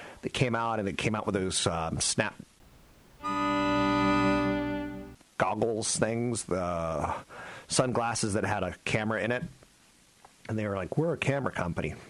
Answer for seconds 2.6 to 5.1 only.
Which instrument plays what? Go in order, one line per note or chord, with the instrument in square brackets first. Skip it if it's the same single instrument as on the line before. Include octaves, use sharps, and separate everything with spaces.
[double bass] B1 G3 [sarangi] D4 [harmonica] B5 D#6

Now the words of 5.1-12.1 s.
goggles things, the sunglasses that had a camera in it. And they were like, we're a camera company.